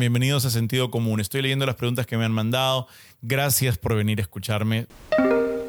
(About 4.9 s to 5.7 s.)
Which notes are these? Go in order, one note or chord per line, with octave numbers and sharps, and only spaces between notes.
D#5
C4
G4
A#4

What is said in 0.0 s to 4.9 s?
Bienvenidos a Sentido Común. Estoy leyendo las preguntas que me han mandado. Gracias por venir a escucharme.